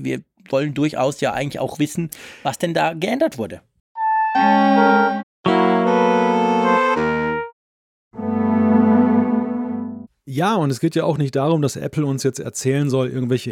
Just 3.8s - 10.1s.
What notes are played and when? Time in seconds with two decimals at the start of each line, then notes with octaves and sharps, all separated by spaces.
3.98 A5
4.35 G#3 C#4 G5
4.77 A4 A#4
5.46 F#3 A#3 E4 F#4
5.85 B3 A4 B4
6.63 C5
6.96 D#2 A#4
8.15 G2 A3 B3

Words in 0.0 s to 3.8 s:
Wir wollen durchaus ja eigentlich auch wissen, was denn da geändert wurde.